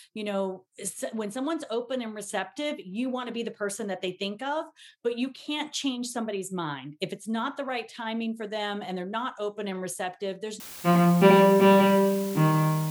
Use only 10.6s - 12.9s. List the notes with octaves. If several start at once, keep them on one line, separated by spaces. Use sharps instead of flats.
F3
G3
G3
D#3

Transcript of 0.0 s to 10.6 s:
you know, when someone's open and receptive, you want to be the person that they think of, but you can't change somebody's mind. If it's not the right timing for them and they're not open and receptive, there's